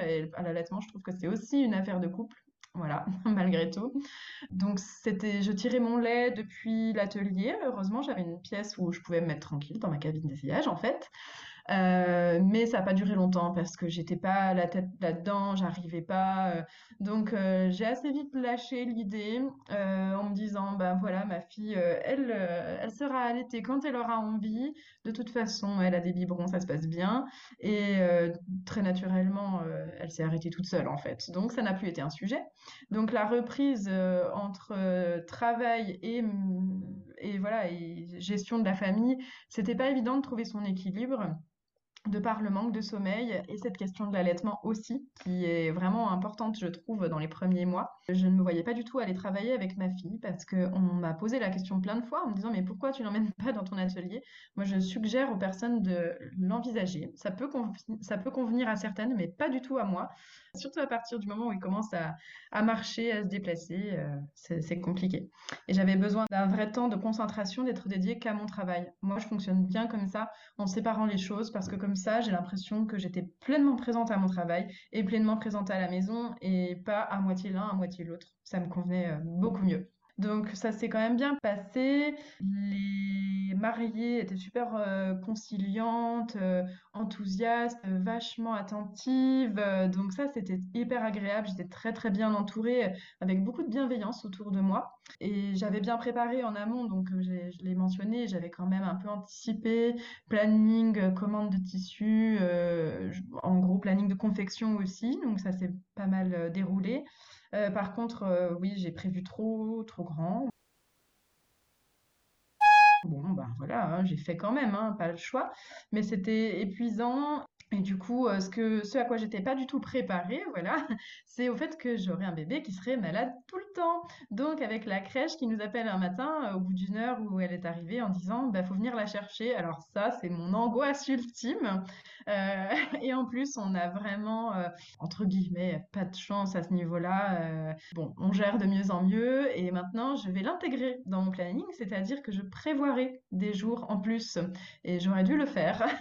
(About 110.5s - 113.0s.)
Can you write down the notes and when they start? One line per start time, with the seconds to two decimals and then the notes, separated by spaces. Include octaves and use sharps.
112.61 G#5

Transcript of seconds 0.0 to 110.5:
Et à l'allaitement, je trouve que c'est aussi une affaire de couple. Voilà, malgré tout. Donc c'était, je tirais mon lait depuis l'atelier. Heureusement, j'avais une pièce où je pouvais me mettre tranquille dans ma cabine d'essayage en fait. Euh, mais ça n'a pas duré longtemps parce que j'étais pas la tête là-dedans, j'arrivais pas. Euh. donc euh, j'ai assez vite lâché l'idée en me disant ben voilà ma fille elle elle sera allaitée quand elle aura envie. De toute façon elle a des biberons, ça se passe bien et très naturellement elle s'est arrêtée toute seule en fait. Donc ça n'a plus été un sujet. Donc la reprise entre travail et et voilà et gestion de la famille, c'était pas évident de trouver son équilibre. De par le manque de sommeil et cette question de l'allaitement aussi, qui est vraiment importante, je trouve, dans les premiers mois. Je ne me voyais pas du tout aller travailler avec ma fille parce qu'on m'a posé la question plein de fois en me disant mais pourquoi tu l'emmènes pas dans ton atelier? Moi, je suggère aux personnes de l'envisager. Ça peut, ça peut convenir à certaines, mais pas du tout à moi. Surtout à partir du moment où il commence à, marcher, à se déplacer, euh, c'est compliqué. Et j'avais besoin d'un vrai temps de concentration, d'être dédié qu'à mon travail. Moi, je fonctionne bien comme ça, en séparant les choses, parce que comme ça, j'ai l'impression que j'étais pleinement présente à mon travail et pleinement présente à la maison, et pas à moitié l'un, à moitié l'autre. Ça me convenait euh, beaucoup mieux. Donc ça s'est quand même bien passé. Les mariées étaient super euh, conciliantes, euh, enthousiastes, vachement attentives. donc ça, c'était hyper agréable. J'étais très très bien entourée, avec beaucoup de bienveillance autour de moi. Et j'avais bien préparé en amont, donc je l'ai mentionné, j'avais quand même un peu anticipé, planning, commande de tissus, euh, en gros planning de confection aussi. Donc ça s'est pas mal déroulé. Euh, par contre, euh, oui, j'ai prévu trop, trop grand.